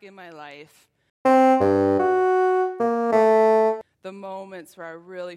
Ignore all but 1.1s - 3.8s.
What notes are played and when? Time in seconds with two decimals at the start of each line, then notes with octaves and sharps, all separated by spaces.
1.25 C4
1.60 G2
1.99 F#4
2.80 A#3
3.12 A3